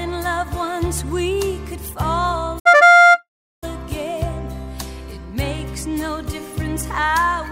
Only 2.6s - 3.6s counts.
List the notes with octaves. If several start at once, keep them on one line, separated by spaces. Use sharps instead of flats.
F5
D5
F5